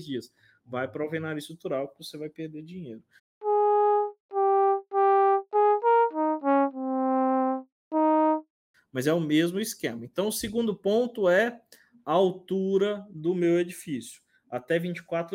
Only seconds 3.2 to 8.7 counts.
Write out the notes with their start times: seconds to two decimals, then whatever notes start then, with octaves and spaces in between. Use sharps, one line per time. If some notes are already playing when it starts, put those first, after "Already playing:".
3.44 G#4
4.34 G4
4.94 G4
5.54 G#4
5.84 A#4
6.14 D#4
6.44 C#4
6.74 C4
7.94 D#4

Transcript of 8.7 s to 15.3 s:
Mas é o mesmo esquema. Então, o segundo ponto é a altura do meu edifício. Até 24,